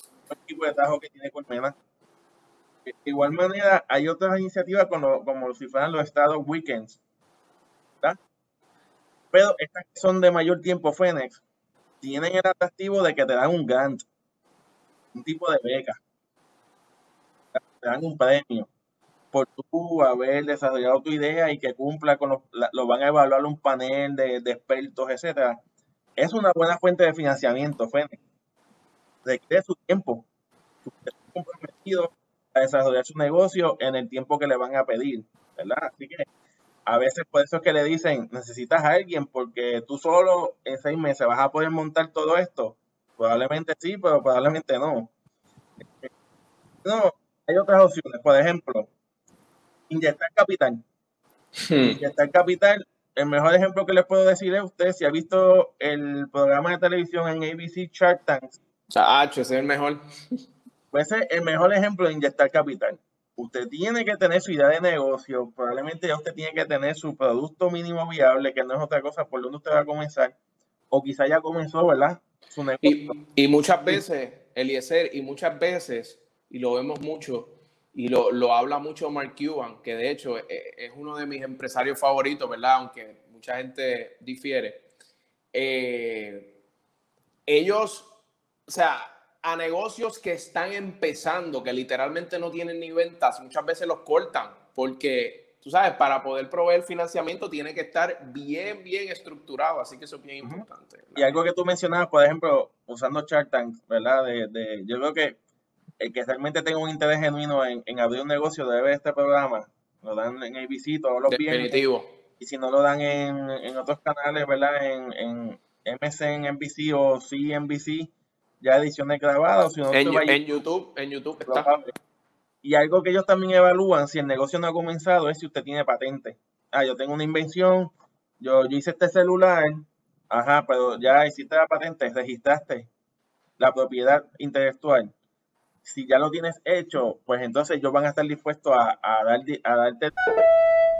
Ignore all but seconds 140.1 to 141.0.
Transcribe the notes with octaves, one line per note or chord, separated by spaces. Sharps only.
F#5
A4
E5